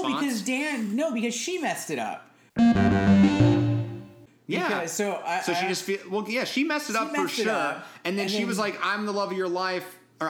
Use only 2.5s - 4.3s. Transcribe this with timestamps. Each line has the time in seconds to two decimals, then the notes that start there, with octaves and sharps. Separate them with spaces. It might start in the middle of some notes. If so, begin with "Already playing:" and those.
2.58 A#3
2.75 G2
2.91 G2
3.07 G3
3.23 D4
3.40 A#2